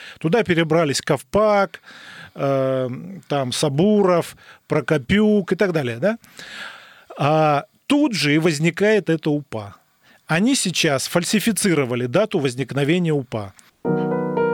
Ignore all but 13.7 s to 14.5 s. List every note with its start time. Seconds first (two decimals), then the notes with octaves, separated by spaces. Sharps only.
13.85 D#3 F#3 B3 A#4
14.11 B4
14.37 A#4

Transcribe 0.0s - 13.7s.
Туда перебрались Ковпак, э, там Сабуров, Прокопюк и так далее. Да? А тут же и возникает эта УПА. Они сейчас фальсифицировали дату возникновения УПА.